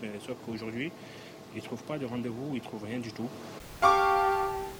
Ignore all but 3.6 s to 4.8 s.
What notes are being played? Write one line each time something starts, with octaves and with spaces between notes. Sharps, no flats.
G4 F5 A5 C#6 D6